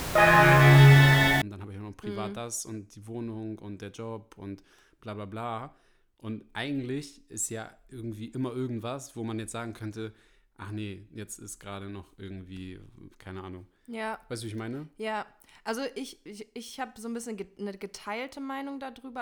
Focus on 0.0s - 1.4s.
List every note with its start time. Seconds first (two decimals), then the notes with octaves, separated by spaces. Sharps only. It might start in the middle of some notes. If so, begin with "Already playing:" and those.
0.15 C#3 E3 F4 D#5 G#5 A5 A6
0.60 E5 F#5